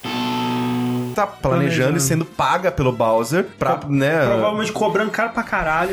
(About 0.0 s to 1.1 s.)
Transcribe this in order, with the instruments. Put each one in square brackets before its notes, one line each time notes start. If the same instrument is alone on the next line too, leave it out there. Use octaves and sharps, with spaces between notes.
[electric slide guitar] B2 A4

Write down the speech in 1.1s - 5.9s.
tá planejando, Planejando. e sendo paga pelo Bowser pra, né... Provavelmente cobrando caro pra caralho.